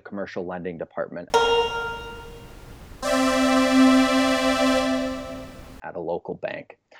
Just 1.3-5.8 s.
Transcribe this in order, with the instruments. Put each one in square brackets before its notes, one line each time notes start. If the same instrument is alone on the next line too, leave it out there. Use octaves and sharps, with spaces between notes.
[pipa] A#4
[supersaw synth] C4 D5 E5